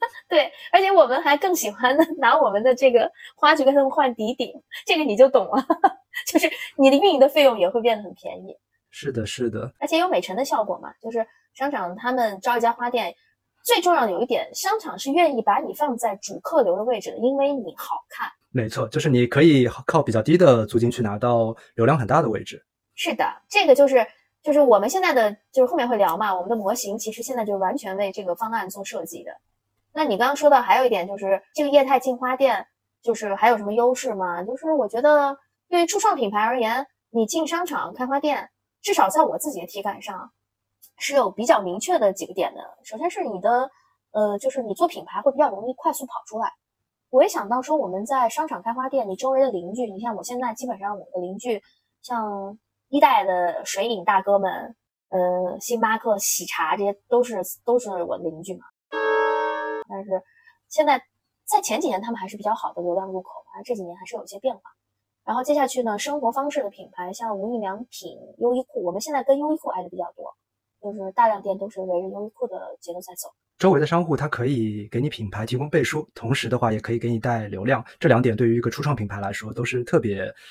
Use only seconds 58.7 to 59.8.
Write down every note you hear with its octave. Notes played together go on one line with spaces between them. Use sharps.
D#4 A4 C#5 D5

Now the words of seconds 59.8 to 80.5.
但是现在在前几年他们还是比较好的流量入口，啊，这几年还是有一些变化。然后接下去呢，生活方式的品牌像无印良品、优衣库，我们现在跟优衣库挨的比较多，就是大量店都是围着优衣库的节奏在走。周围的商户它可以给你品牌提供背书，同时的话也可以给你带流量，这两点对于一个初创品牌来说都是特别